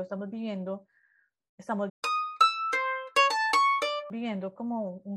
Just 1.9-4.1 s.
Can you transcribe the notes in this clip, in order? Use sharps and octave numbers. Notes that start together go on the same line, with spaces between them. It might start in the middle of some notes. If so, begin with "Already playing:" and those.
D#6
E6
C5
C#5
A5
C#6
D5